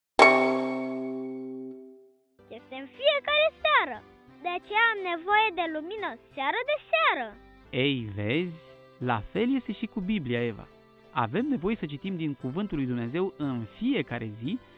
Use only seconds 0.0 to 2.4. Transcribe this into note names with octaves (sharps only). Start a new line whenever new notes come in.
C3 C#6